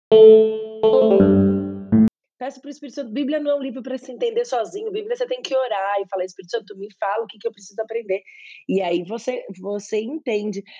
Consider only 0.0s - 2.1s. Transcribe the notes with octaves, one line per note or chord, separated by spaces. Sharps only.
A3
A3
C4
A3
G3
G2
A2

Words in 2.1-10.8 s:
Peço para o Espírito Santo. Bíblia não é um livro para se entender sozinho. Bíblia você tem que orar e falar, Espírito Santo, me fala o que, que eu preciso aprender. E aí você, você entende.